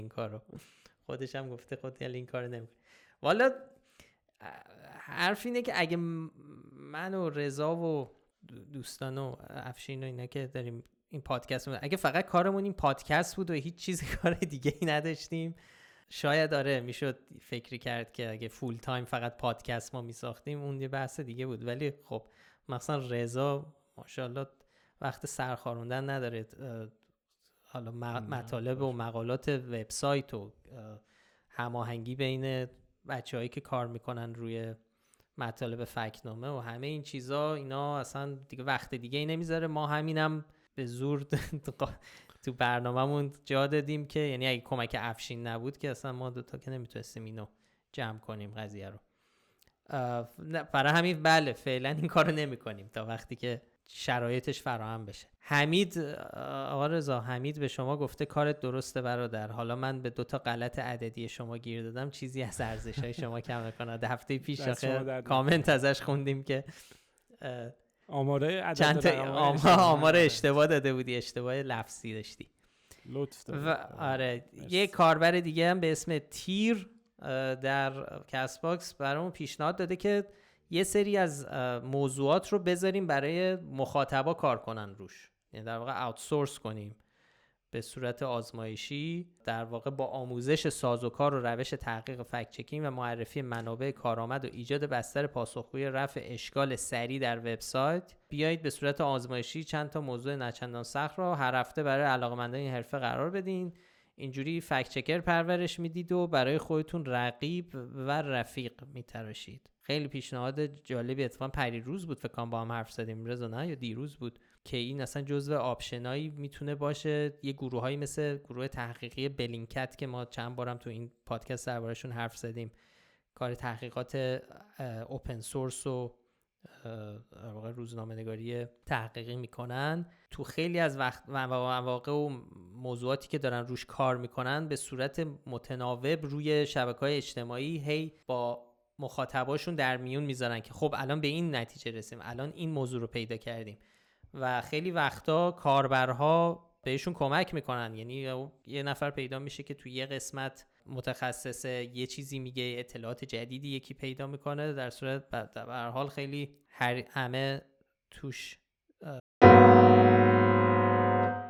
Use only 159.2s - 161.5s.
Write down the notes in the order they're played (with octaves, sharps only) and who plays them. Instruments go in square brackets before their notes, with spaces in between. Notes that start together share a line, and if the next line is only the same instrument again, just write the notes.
[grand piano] G#2 F#3 A#3 B3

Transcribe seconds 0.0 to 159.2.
این کارو. خودش هم گفته خود یعنی این کارو نمی‌کنید والا حرف اینه که اگه من و رضا و دو- دوستان و افشین و اینا که داریم این پادکست رو- اگه فقط کارمون این پادکست بود و هیچ چیز کار دیگه ای نداشتیم شاید آره می‌شد فکری کرد که اگه فول تایم فقط پادکست ما میساختیم اون یه بحث دیگه بود. ولی خب مثلا رضا ماشاءالله وقت سرخاروندن نداره. حالا مطالب و مقالات وبسایت و اه، هماهنگی بین بچههایی که کار می‌کنن روی مطالب فکنامه و همه این چیزا اینا اصلا دیگه وقت دیگه ای نمی‌ذاره. ما همینم به زور تو برنامهمون جا دادیم که یعنی اگه کمک افشین نبود که اصلا ما دوتا که نمی‌تونستیم اینو جمع کنیم قضیه رو. برای همین بله فعلا این کارو نمی کنیم تا وقتی که شرایطش فراهم بشه. حمید آقا رضا حمید به شما گفته کارت درسته برادر. حالا من به دوتا غلط عددی شما گیر دادم. چیزی از ارزش های شما کم نکنه هفته پیش آخه کامنت ازش خوندیم که آماره عدد چند تا رقم‌های آم- اشتباه آمار نداره. اشتباه داده بودی اشتباه لفظی داشتی لطف. و آره مرسی. یه کاربر دیگه هم به اسم تیر در Castbox برامون پیشنهاد داده که یه سری از موضوعات رو بذاریم برای مخاطبا کار کنن روش یعنی در واقع outsource کنیم به صورت آزمایشی در واقع با آموزش سازوکار و روش تحقیق fact checking و معرفی منابع کارآمد و ایجاد بستر پاسخگوی رفع اشکال سریع در وبسایت بیایید به صورت آزمایشی چند تا موضوع نه چندان سخت را هر هفته برای علاقمندان این حرفه قرار بدین. اینجوری فکت چکر پرورش می‌دید و برای خودتون رقیب و رفیق میتراشید. خیلی پیشنهاد جالبی اتفاقا پریروز بود فکر کنم با هم حرف زدیم. رضا نه؟ یا دیروز بود که این اصلا جزو آپشنایی می‌تونه باشه. یه گروههایی مثل گروه تحقیقی بلینکت که ما چند بارم تو این پادکست دربارهشون حرف زدیم. کار تحقیقات اوپن سورس و روزنامه نگاری تحقیقی می‌کنن. تو خیلی از وقت مواقع و موضوعاتی که دارن روش کار می‌کنن به صورت متناوب روی شبکه های اجتماعی هی با مخاطباشون در میون می‌ذارن که خب الان به این نتیجه رسیم الان این موضوع رو پیدا کردیم. و خیلی وقتا کاربرها بهشون کمک می‌کنن. یعنی یه نفر پیدا میشه که توی یه قسمت متخصص یه چیزی میگه اطلاعات جدیدی یکی پیدا می‌کنه. در صورت در حال خیلی هر همه توش